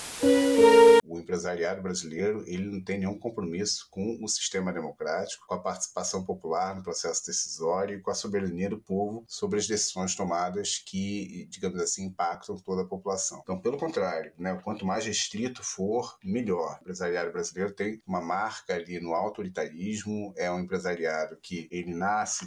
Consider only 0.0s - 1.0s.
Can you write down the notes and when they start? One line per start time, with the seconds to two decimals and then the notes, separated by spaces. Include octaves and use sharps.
0.23 C#4 B4
0.58 A3 A#4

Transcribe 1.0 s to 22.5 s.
O empresariado brasileiro ele não tem nenhum compromisso com o sistema democrático, com a participação popular no processo decisório e com a soberania do povo sobre as decisões tomadas que, digamos assim, impactam toda a população. Então, pelo contrário, né, quanto mais restrito for, melhor. O empresariado brasileiro tem uma marca ali no autoritarismo, é um empresariado que ele nasce